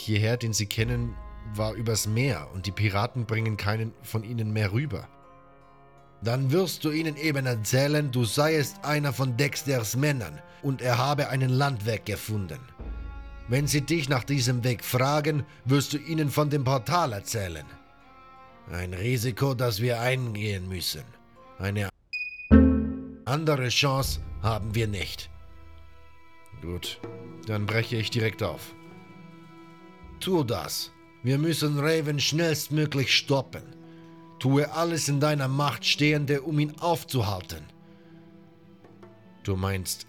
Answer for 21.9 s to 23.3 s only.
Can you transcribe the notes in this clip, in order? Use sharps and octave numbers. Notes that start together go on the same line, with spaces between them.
D#7
D#2 A3 C4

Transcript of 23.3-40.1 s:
andere Chance haben wir nicht. Gut, dann breche ich direkt auf. Tu das. Wir müssen Raven schnellstmöglich stoppen. Tue alles in deiner Macht Stehende, um ihn aufzuhalten. Du meinst,